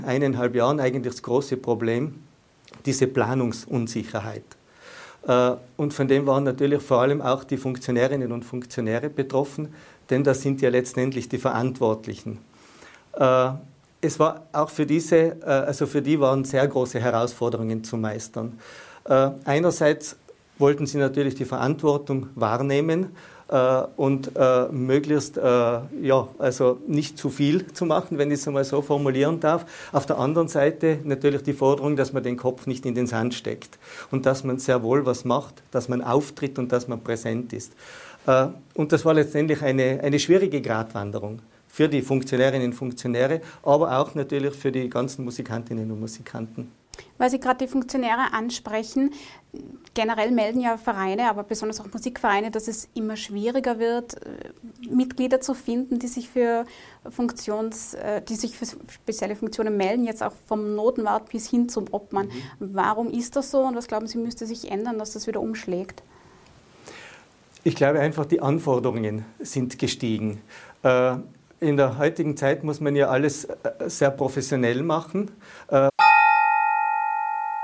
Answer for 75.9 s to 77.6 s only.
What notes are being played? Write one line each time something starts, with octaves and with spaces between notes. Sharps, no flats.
G#5 A5 D#6 F6 A#6 D#7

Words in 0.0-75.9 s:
eineinhalb Jahren eigentlich das große Problem, diese Planungsunsicherheit. Äh, und von dem waren natürlich vor allem auch die Funktionärinnen und Funktionäre betroffen, denn das sind ja letztendlich die Verantwortlichen. Äh, es war auch für diese, äh, also für die waren sehr große Herausforderungen zu meistern. Einerseits wollten sie natürlich die Verantwortung wahrnehmen und äh, möglichst äh, ja, also nicht zu viel zu machen, wenn ich es einmal so formulieren darf. Auf der anderen Seite natürlich die Forderung, dass man den Kopf nicht in den Sand steckt und dass man sehr wohl was macht, dass man auftritt und dass man präsent ist. Äh, und das war letztendlich eine, eine schwierige Gratwanderung für die Funktionärinnen und Funktionäre, aber auch natürlich für die ganzen Musikantinnen und Musikanten. Weil Sie gerade die Funktionäre ansprechen, generell melden ja Vereine, aber besonders auch Musikvereine, dass es immer schwieriger wird, äh, Mitglieder zu finden, die sich für Funktions, äh, die sich für spezielle Funktionen melden, jetzt auch vom Notenwart bis hin zum Obmann. Mhm. Warum ist das so und was glauben Sie, müsste sich ändern, dass das wieder umschlägt? Ich glaube einfach, die Anforderungen sind gestiegen. Äh, in der heutigen Zeit muss man ja alles äh, sehr professionell machen. Äh,